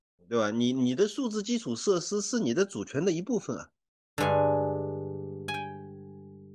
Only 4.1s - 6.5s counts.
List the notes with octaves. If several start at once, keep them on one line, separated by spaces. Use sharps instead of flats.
G2 D3 G#3 G#5
G#5
G5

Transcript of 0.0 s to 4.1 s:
对吧？你你的数字基础设施是你的主权的一部分啊。